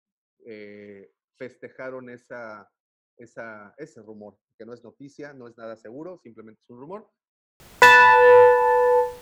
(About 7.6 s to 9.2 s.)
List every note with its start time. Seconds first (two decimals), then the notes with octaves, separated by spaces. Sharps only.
7.82 B4 A5